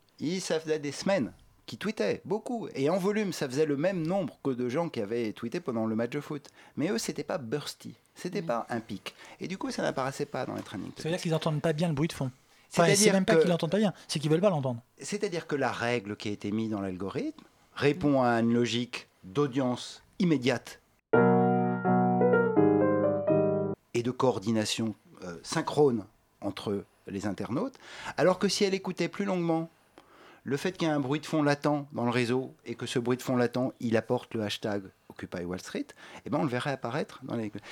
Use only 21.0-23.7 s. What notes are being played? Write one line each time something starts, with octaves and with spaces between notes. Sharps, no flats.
B2 F#3 A#4
B2 F#3
B4
A#4
A4
G#2 D#3 G3 G#4
C5
D5
G#2 D#3 G3 D#5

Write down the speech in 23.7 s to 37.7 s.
et de coordination euh, synchrone entre les internautes, alors que si elle écoutait plus longuement le fait qu'il y ait un bruit de fond latent dans le réseau et que ce bruit de fond latent, il apporte le hashtag Occupy Wall Street, eh ben on le verrait apparaître dans les...